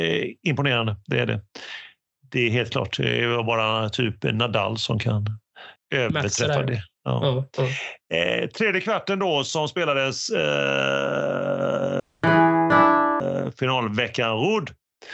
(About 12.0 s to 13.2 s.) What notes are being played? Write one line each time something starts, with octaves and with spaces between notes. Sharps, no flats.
E3 G#4
D4 E4